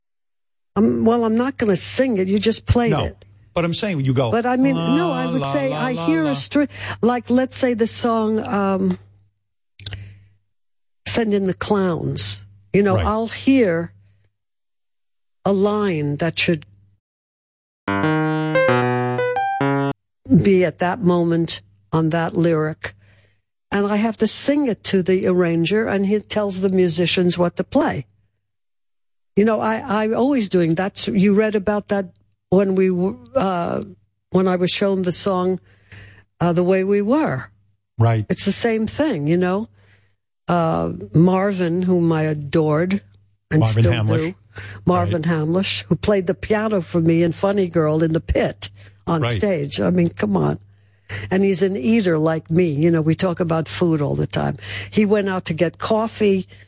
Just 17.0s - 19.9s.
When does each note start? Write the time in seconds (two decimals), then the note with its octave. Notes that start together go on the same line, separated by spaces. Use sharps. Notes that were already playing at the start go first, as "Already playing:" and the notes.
17.88 G2
18.03 D#3
18.55 C5
18.68 B2
18.82 B2
19.18 B4
19.36 G5
19.61 C#3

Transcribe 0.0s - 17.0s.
Um, well, I'm not going to sing it. You just played No. it. But I'm saying, you go. But I mean, la, no, I would la, say la, I hear a string, like let's say the song, um, Send in the Clowns. You know, Right. I'll hear a line that should